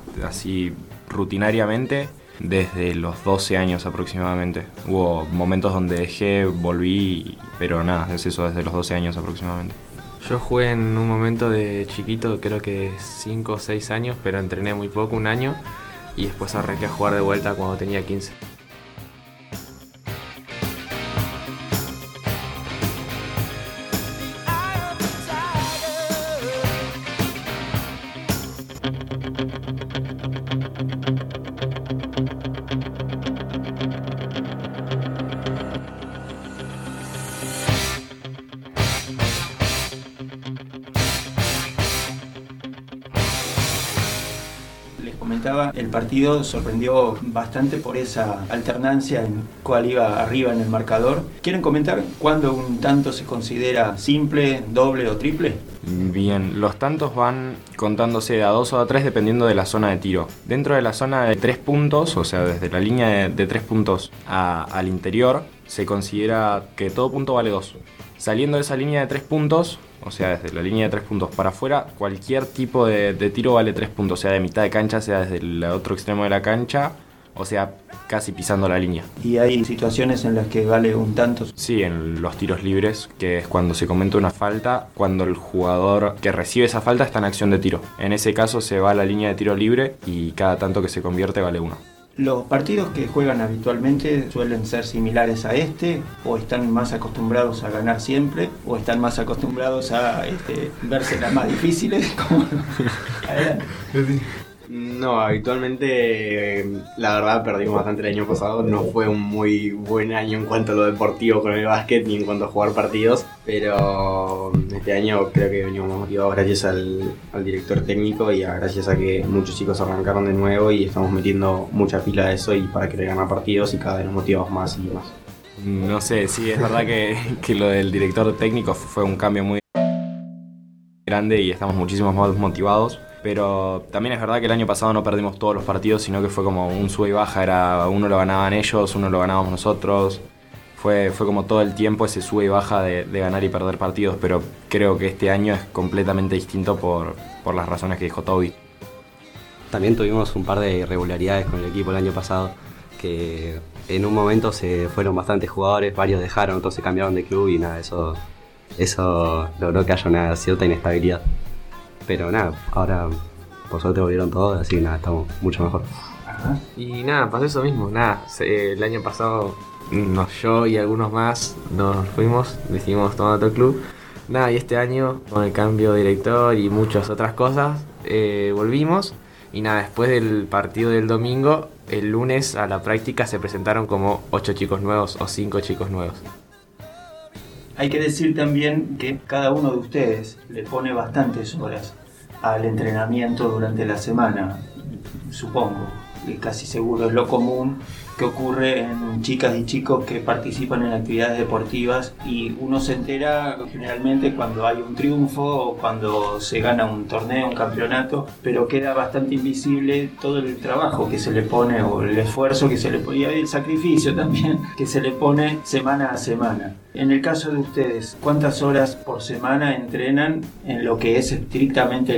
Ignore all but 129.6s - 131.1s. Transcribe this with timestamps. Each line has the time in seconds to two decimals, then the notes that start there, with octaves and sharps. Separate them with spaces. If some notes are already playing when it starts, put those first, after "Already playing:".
129.75 F3 B3 C#5 E5